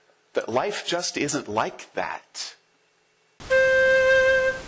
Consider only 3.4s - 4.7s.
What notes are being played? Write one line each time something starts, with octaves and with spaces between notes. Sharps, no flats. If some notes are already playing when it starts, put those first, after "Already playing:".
C5